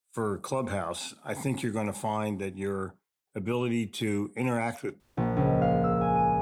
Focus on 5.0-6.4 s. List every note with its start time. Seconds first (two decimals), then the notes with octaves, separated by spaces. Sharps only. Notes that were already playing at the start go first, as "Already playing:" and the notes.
5.17 A#1
5.37 C#2
5.62 F5
5.84 E6
6.01 G#5
6.16 D#7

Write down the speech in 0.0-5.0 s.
for Clubhouse, I think you're going to find that you're ability to interact with